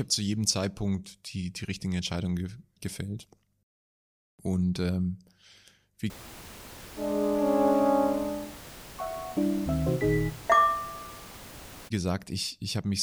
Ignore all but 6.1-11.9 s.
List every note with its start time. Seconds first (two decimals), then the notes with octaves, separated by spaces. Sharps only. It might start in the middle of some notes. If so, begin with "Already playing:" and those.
6.97 G#3 D4
7.41 C#4
8.99 E5 F#5 C#6
9.37 G3 D4 E4
9.66 D2 D#3 C4 E5 E6
9.86 C3 E3 D#4 F#4 C5
10.01 G1 A#2 D#3 D#4 G#4 B6
10.50 E5 D6